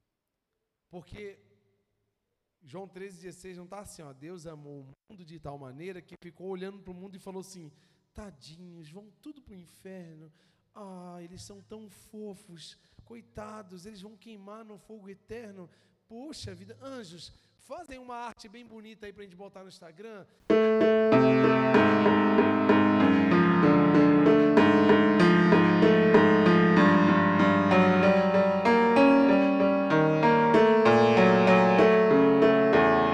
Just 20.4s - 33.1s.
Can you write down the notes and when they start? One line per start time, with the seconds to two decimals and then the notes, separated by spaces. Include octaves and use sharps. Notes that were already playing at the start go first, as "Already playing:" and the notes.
20.50 A3
20.81 A3
21.12 C3
21.44 A3
21.74 G#2
22.06 G#2
22.38 G#2
22.69 G#2
23.00 F#2
23.31 F3
23.63 D3
23.94 D3
24.26 A3
24.57 G#2
24.89 G#2
25.20 F3
25.52 G#2
25.82 A3
26.14 G#2
26.46 F3
26.77 G2
27.08 G2
27.39 G2
27.71 F#3
28.03 G3
28.34 G3
28.65 A#3
28.96 C#4
29.29 G3
29.60 G3
29.90 D#3
30.23 A#3
30.54 A3
30.85 A#2
31.17 F#3
31.47 F#3
31.78 A3
32.11 C#3
32.42 A3
32.73 E2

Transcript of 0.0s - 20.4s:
Porque João 13,16 não está assim, ó, Deus amou o mundo de tal maneira que ficou olhando para o mundo e falou assim: tadinhos, vão tudo para o inferno. Ah, eles são tão fofos, coitados, eles vão queimar no fogo eterno. Poxa vida, anjos, fazem uma arte bem bonita aí para a gente botar no Instagram,